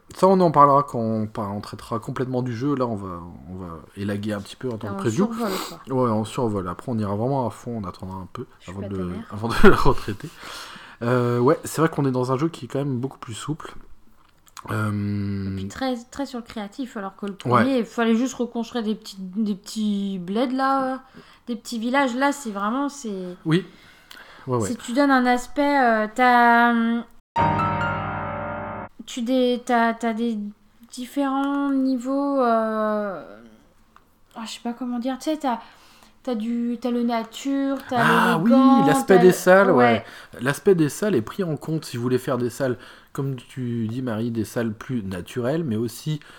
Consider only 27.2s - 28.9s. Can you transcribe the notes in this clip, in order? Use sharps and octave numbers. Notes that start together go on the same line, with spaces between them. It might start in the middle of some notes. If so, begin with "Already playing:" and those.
A1 G2 D#3 A#5
E6
F6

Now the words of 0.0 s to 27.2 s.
Ça on en parlera quand on, traitera complètement du jeu. Là on va, on va élaguer un petit peu en tant que preview. survole, quoi. Ouais, on survole. Après, on ira vraiment à fond, on attendra un peu avant de, mère. avant de le retraiter. Euh, ouais, c'est vrai qu'on est dans un jeu qui est quand même beaucoup plus souple. Euh, Puis très, très sur le créatif, alors que le premier, il fallait juste reconstruire des petits, des petits bleds là, euh, des petits villages. Là, c'est vraiment. c'est Oui. Ouais, ouais. Si tu donnes un aspect, t'as, hum,